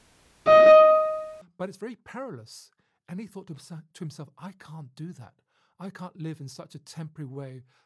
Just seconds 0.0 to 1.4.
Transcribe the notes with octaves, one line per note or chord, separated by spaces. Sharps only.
D#5